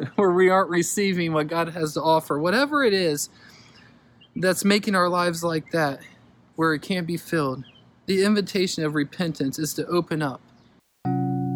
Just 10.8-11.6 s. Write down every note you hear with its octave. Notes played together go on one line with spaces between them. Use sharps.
C3 F#3 C#4 F4 F#5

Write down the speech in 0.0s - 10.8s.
where we aren't receiving what God has to offer. Whatever it is that's making our lives like that where it can't be filled. The invitation of repentance is to open up